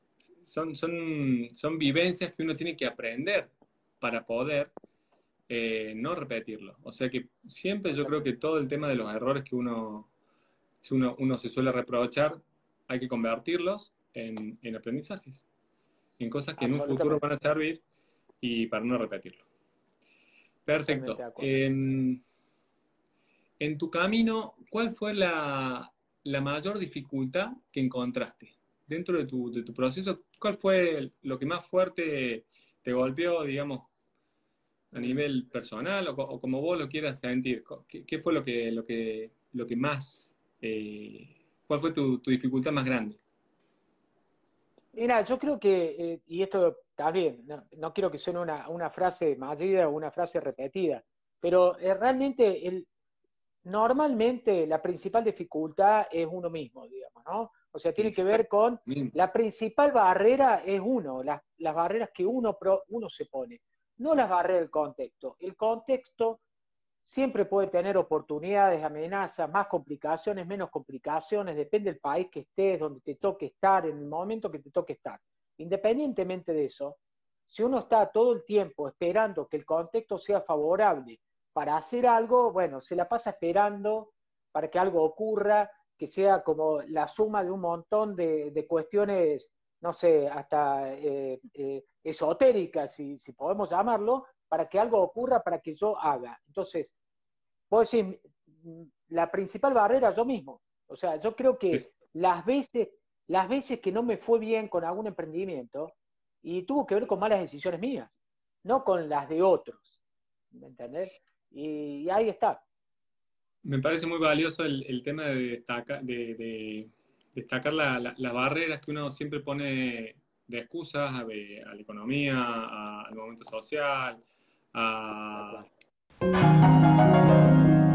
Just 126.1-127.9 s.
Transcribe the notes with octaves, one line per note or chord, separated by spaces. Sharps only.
F#3 C5
D#3 F5 G#5
C4 F#5 A#5
D#4 F5 G#5
D#5 F#5
F#3
C#5 F5
D#3
C5 D#5
C4
D#4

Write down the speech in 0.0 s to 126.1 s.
son, son, son vivencias que uno tiene que aprender para poder eh, no repetirlo. O sea que siempre yo creo que todo el tema de los errores que uno, uno, uno se suele reprochar, hay que convertirlos en, en aprendizajes, en cosas que en un futuro van a servir y para no repetirlo. Perfecto. En tu camino, ¿cuál fue la, mayor dificultad que encontraste dentro de tu, de tu, proceso? ¿Cuál fue lo que más fuerte te golpeó, digamos, a nivel personal o, como vos lo quieras sentir? ¿Qué, fue lo que, lo que, lo que más, eh, cuál fue tu, dificultad más grande? Mira, yo creo que, eh, y esto también, no, no, quiero que suene una, una frase maldita o una frase repetida, pero eh, realmente el, normalmente la principal dificultad es uno mismo, digamos, ¿no? O sea, tiene que ver con la principal barrera es uno, las, barreras que uno, uno se pone, no las barreras del contexto. El contexto siempre puede tener oportunidades, amenazas, más complicaciones, menos complicaciones, depende del país que estés, donde te toque estar, en el momento que te toque estar. Independientemente de eso, si uno está todo el tiempo esperando que el contexto sea favorable para hacer algo, bueno, se la pasa esperando para que algo ocurra, que sea como la suma de un montón de, cuestiones, no sé, hasta eh, eh, esotéricas, si, si podemos llamarlo, para que algo ocurra, para que yo haga. Entonces, puedo decir, la principal barrera yo mismo. O sea, yo creo que las veces, las veces que no me fue bien con algún emprendimiento, y tuvo que ver con malas decisiones mías, no con las de otros. ¿Me entendés? Y, ahí está. Me parece muy valioso el, tema de, destacar, de, destacar las barreras que uno siempre pone de excusas a, la economía, al momento social, a,